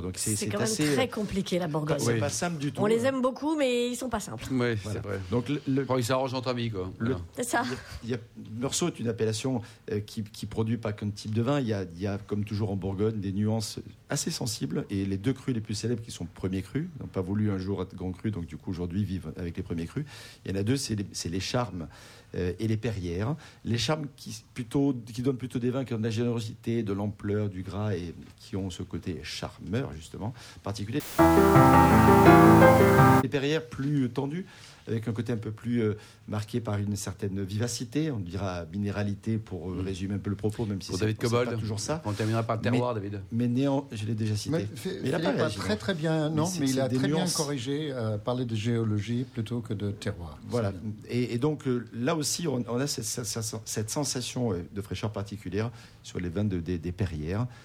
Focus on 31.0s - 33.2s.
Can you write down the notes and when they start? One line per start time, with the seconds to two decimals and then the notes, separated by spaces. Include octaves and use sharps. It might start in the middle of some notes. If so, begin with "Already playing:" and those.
31.19 E2 E4
31.37 G3
31.55 C3 E4
31.73 E2
31.91 A2
32.08 G3
32.26 E3 F4
32.44 A2
32.61 F2 C4 C5
32.80 G3
32.98 C3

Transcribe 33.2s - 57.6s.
Les perrières plus tendues, avec un côté un peu plus euh, marqué par une certaine vivacité, on dira minéralité pour euh, résumer un peu le propos, même si c'est pas toujours ça. On terminera par le terroir, David. Mais néant, je l'ai déjà cité. Mais, il a pas réagi, très non. très bien, non, mais, il a très bien corrigé, euh, parler de géologie plutôt que de terroir. Voilà. Et, et donc euh, là aussi, on, on a cette, cette- cette sensation de fraîcheur particulière sur les vins de- des, des Perrières.